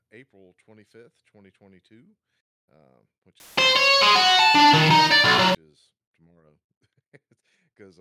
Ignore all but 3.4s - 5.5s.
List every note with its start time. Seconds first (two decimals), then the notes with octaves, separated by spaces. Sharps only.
3.58 C5
3.76 C#5
4.02 G#3
4.15 F#4
4.39 A5
4.55 D4
4.74 D#3
4.91 D#4
5.12 D5
5.25 B1
5.39 F#3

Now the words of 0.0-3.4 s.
April 25th, 2022, uh, which